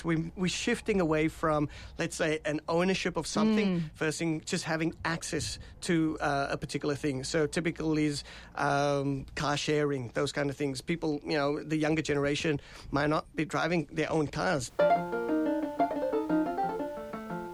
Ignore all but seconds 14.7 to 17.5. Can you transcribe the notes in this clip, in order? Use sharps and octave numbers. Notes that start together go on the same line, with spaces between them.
F3 D5
F5
F3
A#3
D#4
D4
D4
D4 F5
D#5
D4
C5
D#4 A4
F3 D#4
C4 F4
G4
F3
A4
D4
A3
A3
F3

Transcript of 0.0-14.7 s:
We, we're shifting away from, let's say, an ownership of something mm. versus just having access to uh, a particular thing. So typical is um, car sharing, those kind of things. People, you know, the younger generation might not be driving their own cars.